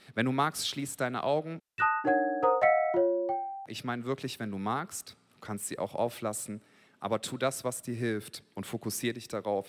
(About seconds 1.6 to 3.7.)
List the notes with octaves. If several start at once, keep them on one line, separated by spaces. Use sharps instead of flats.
A5 D#6 F#6 A#6 E7
D4 D#4 A#4 C#5 F#5 G#6
A#4 C5 F#5 A#5 D#6
D#5 F5 F#5 E6 B6 C#7
F4 C#5
G5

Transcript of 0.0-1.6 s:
Wenn du magst, schließ deine Augen.